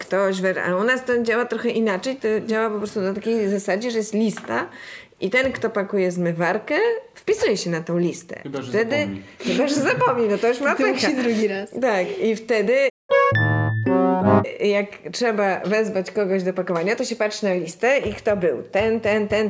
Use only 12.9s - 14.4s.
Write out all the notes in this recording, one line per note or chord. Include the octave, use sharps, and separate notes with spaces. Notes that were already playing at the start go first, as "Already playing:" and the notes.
B4 C#5
D#2 A2 A6
F#3 C4 G4
G#2 C3 G3 G#3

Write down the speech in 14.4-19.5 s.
jak trzeba wezwać kogoś do pakowania, to się patrzy na listę i kto był. Ten, ten, ten,